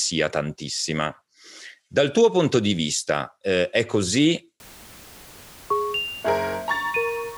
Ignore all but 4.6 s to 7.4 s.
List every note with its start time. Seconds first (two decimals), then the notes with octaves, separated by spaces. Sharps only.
5.70 G#4 C#6
5.94 F7
6.24 F#1 G#4 A#4 E5
6.68 A#5 C#6 A6
6.94 A#4 D#7